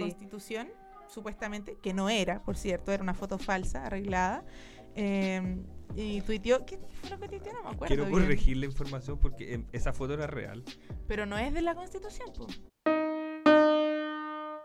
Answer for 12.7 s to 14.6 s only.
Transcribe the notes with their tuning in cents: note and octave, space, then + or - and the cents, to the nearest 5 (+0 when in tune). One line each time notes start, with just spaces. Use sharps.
D#4 +10
D#4 -35